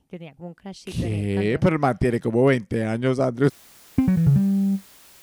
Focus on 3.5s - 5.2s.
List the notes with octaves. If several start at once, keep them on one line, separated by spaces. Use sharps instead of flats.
C4
F#3
E3
C#3
G3